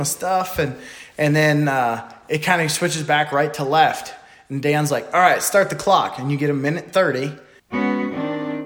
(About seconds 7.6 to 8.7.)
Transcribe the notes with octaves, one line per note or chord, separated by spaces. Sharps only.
G#3 B3 C#4 F#4
D#3 C4 D4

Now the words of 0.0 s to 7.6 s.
stuff, and and then uh, it kind of switches back right to left, and Dan's like, all right, start the clock, and you get a minute thirty.